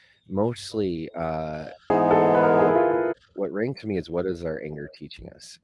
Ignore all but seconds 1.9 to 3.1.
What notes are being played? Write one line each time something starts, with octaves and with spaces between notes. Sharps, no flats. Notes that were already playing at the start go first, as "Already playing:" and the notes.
Already playing: G#2 E3 G#3 B3 D#4 G#4
A4
B4
A#4
G#4
E4
F4
E4